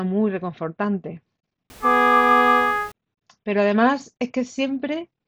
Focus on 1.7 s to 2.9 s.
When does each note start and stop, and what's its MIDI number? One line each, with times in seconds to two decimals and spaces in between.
1.83 2.70 59
1.83 2.88 68
1.83 2.70 86